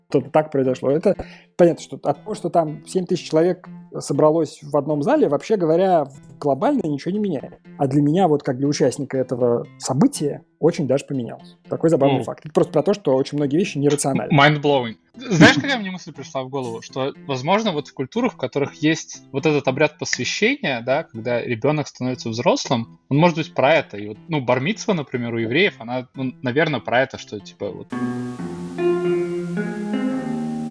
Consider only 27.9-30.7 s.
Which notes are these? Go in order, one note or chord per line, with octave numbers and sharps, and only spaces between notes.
B2
F2
F4
F3
G#3
C4
D#2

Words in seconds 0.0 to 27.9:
Что-то так произошло. Это понятно, что от того, что там 7 тысяч человек собралось в одном зале, вообще говоря, глобально ничего не меняет. А для меня, вот как для участника этого события, очень даже поменялось. Такой забавный mm. факт. Это просто про то, что очень многие вещи нерациональны. Mind-blowing. Знаешь, какая мне мысль пришла в голову? Что, возможно, вот в культурах, в которых есть вот этот обряд посвящения, да, когда ребенок становится взрослым, он может быть про это. И вот, ну, бармитсва, например, у евреев, она, ну, наверное, про это, что, типа, вот